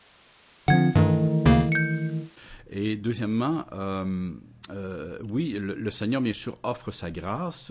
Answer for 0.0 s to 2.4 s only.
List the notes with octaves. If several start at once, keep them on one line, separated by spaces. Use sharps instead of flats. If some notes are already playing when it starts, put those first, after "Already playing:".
D3 F3 C4 F#5 G#6
G2 D#3 E3 A3
D2 C#3 A#3
G6 C#7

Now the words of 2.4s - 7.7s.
Et deuxièmement, euh, euh oui, le, Seigneur, bien sûr, offre sa grâce.